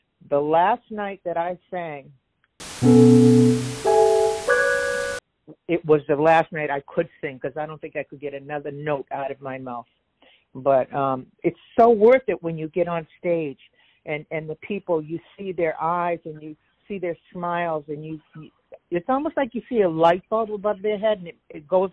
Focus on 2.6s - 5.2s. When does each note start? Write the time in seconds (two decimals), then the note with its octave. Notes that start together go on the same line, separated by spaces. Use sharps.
2.82 B2 B3 C#4 A4
3.85 G4 A4 E5 G#5
4.48 B4 C#5 D6 F#6 G#6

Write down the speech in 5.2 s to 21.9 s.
it was the last night I could sing because I don't think I could get another note out of my mouth. But um it's so worth it when you get on stage and and the people you see their eyes and you see their smiles and you, you it's almost like you see a light bulb above their head and it, it goes